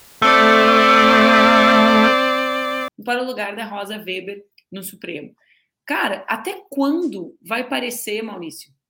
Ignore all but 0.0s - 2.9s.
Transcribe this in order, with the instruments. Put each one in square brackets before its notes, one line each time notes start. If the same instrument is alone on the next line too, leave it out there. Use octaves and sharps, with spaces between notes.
[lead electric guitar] A3 [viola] C4 D5